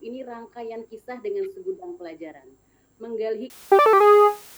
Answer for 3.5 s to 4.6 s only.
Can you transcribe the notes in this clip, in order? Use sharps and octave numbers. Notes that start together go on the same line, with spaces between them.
G4
D5
A4
G4
G#4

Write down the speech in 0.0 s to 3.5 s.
ini rangkaian kisah dengan segudang pelajaran. Menggali